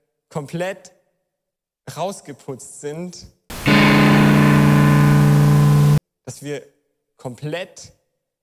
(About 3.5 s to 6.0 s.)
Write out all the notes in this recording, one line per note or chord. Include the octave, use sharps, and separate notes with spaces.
D3 G#3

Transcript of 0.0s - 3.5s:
komplett rausgeputzt sind,